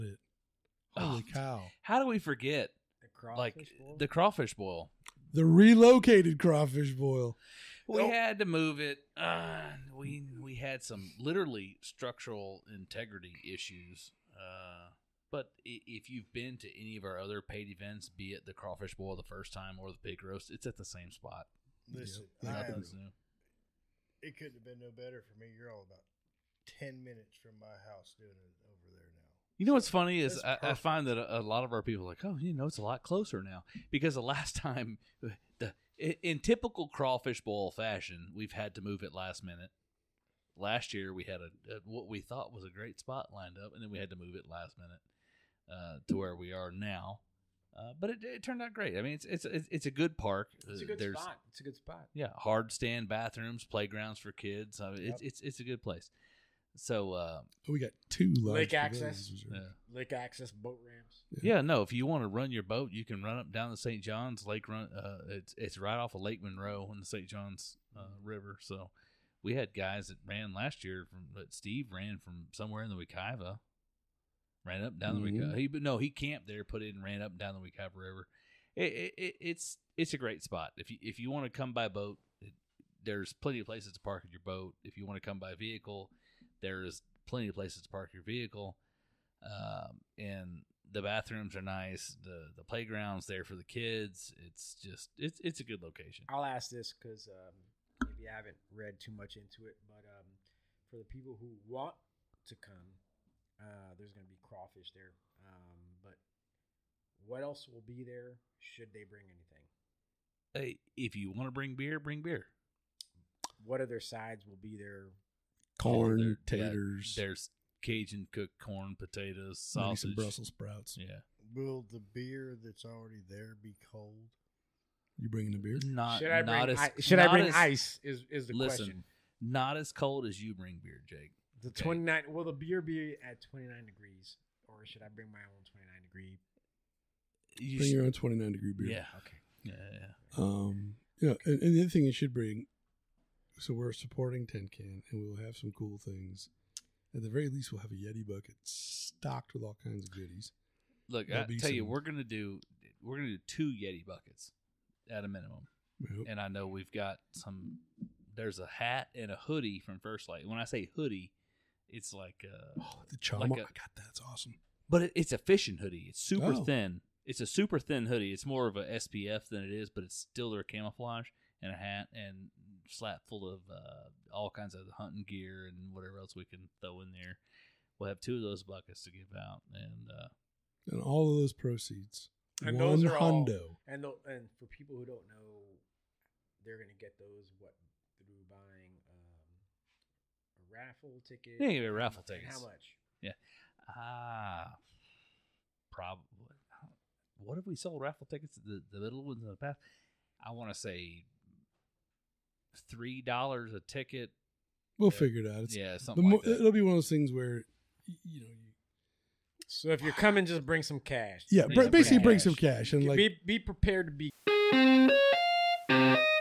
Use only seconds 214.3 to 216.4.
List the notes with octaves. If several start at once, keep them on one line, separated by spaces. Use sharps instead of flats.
G#4
C4
C#5
F5
C3
D#5